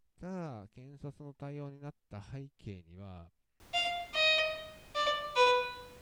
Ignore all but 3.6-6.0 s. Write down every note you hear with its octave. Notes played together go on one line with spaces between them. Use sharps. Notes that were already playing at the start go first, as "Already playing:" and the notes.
F5
D#5
D5
B4